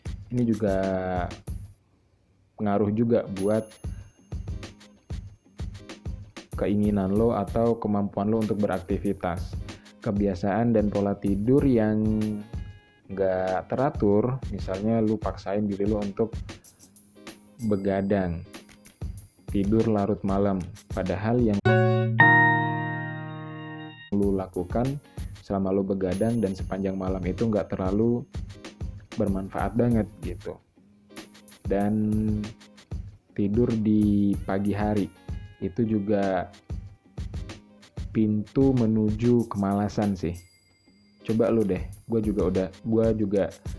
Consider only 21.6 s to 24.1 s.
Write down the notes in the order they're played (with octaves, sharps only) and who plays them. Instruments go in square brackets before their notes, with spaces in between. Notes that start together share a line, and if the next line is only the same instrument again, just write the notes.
[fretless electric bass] A#2 A3 [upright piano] F#4 C#5
[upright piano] D#3 F4 [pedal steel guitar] A#5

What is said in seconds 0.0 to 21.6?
Ini juga pengaruh juga buat keinginan lo atau kemampuan lo untuk beraktivitas kebiasaan dan pola tidur yang nggak teratur, misalnya lu paksain diri lu untuk begadang, tidur larut malam, padahal yang